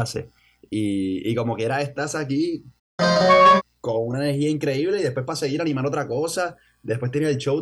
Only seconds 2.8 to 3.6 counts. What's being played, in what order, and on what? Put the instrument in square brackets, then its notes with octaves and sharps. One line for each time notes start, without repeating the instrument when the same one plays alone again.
[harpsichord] F3 D#4 C5
F#3 D#4
[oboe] C#6
[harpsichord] G3 [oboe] C#5